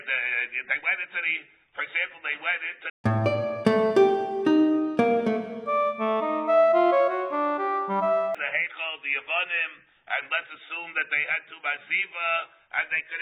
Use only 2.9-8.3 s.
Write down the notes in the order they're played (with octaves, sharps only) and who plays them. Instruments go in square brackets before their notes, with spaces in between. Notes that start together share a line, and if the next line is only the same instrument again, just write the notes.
[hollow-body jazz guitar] A2
D5
A3
G4
D#4
A#3
A3
[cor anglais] D5
A3
D#4
E5
F4
C#5
F#4
D4
G4
G3
E5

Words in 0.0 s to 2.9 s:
the, they went into the for example, they went into